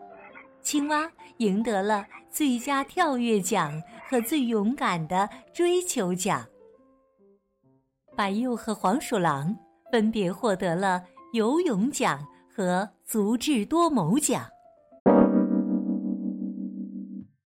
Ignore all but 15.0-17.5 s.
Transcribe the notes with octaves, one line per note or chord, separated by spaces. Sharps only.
G3 A#3 B3 C#4 D#4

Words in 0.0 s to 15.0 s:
青蛙赢得了最佳跳跃奖和最勇敢的追求奖。白鼬和黄鼠狼分别获得了游泳奖和足智多谋奖。